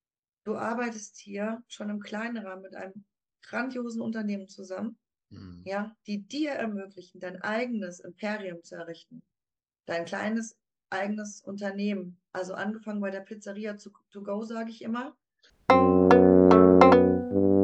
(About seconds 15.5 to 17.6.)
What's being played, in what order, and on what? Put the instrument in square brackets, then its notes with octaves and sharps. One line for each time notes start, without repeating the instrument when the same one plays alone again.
[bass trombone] F#2 [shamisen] C4
[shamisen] B3
A3
C4
B3
[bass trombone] G2